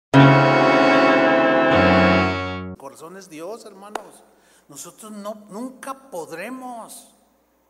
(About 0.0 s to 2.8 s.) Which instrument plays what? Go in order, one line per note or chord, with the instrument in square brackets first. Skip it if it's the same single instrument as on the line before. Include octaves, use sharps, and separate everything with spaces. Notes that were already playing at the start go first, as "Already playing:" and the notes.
[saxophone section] D2 E3 C4 [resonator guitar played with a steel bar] C#3 [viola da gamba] C#4 F#4
[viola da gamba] F#2 F#3 C#4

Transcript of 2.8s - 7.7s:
corazón es Dios, hermanos. Nosotros no, nunca podremos